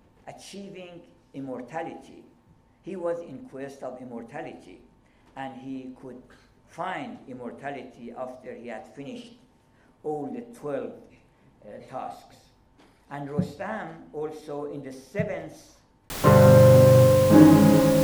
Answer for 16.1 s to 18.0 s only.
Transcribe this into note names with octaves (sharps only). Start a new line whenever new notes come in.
G2 B2 D3 G3 C5
D#3 E3 G#3 C#4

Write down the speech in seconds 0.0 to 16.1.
achieving immortality. He was in quest of immortality and he could find immortality after he had finished all the 12 uh, tasks. And Rostam also in the seventh